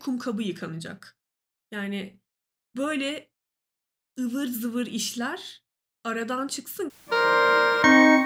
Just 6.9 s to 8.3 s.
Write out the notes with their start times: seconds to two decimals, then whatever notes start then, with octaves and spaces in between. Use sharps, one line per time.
7.12 A#4 C5 D5
7.84 C4 D#4 C#6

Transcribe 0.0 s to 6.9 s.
kum kabı yıkanacak. Yani böyle ıvır zıvır işler aradan çıksın